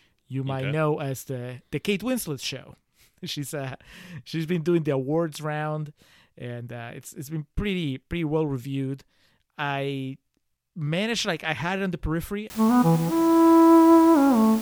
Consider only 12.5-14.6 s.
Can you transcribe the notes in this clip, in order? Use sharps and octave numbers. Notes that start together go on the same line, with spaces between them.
A3
B3
E3
E3
E4
C#4
A3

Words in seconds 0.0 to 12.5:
you might Okay. know as the the Kate Winslet show. She's uh she's been doing the awards round, and uh, it's it's been pretty pretty well reviewed. I managed like I had it on the periphery.